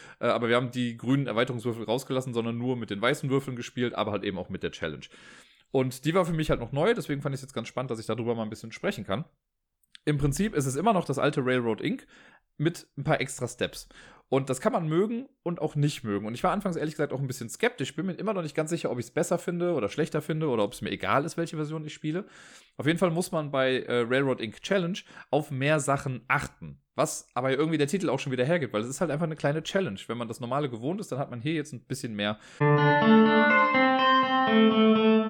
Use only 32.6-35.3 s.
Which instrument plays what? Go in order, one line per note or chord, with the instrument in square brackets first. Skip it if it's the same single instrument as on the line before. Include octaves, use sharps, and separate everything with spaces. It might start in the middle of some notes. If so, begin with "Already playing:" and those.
Already playing: [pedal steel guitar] D3
D4
A3
D4
C5
C4
C5
C4
A3
A3
A3